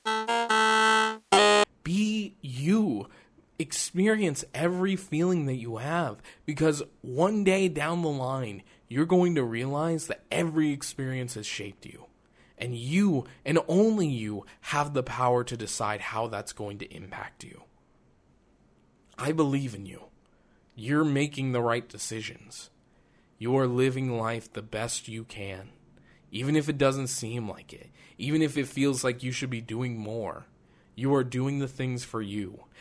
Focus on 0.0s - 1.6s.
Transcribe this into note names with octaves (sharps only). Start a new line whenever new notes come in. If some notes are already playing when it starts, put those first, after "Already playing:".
A3
A#3
A3
G3
G#3